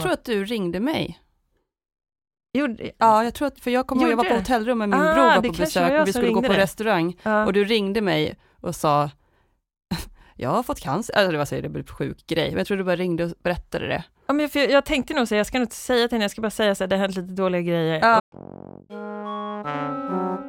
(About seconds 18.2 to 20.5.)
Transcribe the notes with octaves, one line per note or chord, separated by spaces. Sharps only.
F#1
G#3 A#4
C#6
D3 C4 C#4 E6
F#3 G3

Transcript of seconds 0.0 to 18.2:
tror att du ringde mig. Gjorde, ja, jag tror att, för jag kommer ihåg, jag var på hotellrum med min ah, bror var på besök, och vi skulle gå på det. restaurang, ah. och du ringde mig och sa, jag har fått cancer, eller vad säger det blir sjuk grej, men jag tror du bara ringde och berättade det. Ja, men jag, jag tänkte nog säga, jag ska nog inte säga till henne, jag ska bara säga så här, det har hänt lite dåliga grejer ja.